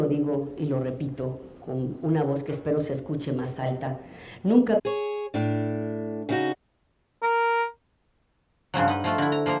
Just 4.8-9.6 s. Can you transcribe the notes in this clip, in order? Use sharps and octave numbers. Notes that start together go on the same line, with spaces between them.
G#4 C#5
A2 D4
C#3 D#4 F#4
A#4
G2 C#3 F3 F#3
D#4 B4 D#5
F3 A3 F4
D3 E4
A#5
F3 A#3 C5 A#5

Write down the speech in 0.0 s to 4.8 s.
lo digo y lo repito, con una voz que espero se escuche más alta. Nunca